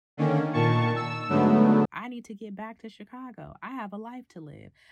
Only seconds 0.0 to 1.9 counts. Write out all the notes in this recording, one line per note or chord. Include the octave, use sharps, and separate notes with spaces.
D3 D#3 A#3 C#4
A#2 D#3 A5 C#6
E6
G#2 D3 F#3 A3 B3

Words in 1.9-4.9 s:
I need to get back to Chicago. I have a life to live.